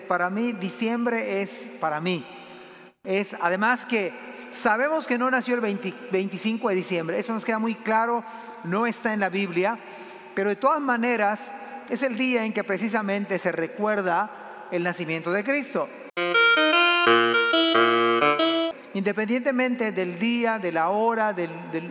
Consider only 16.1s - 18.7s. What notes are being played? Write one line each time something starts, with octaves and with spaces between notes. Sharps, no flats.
F3
A#4
D#4
F4
A#2
A#4
E4
A#2
D3
E4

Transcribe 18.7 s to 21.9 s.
Independientemente del día, de la hora, del,